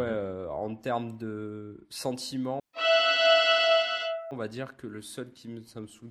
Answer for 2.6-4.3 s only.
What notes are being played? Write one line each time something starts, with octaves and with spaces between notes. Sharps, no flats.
E5 F5 F#6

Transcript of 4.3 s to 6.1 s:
on va dire que le seul qui saoule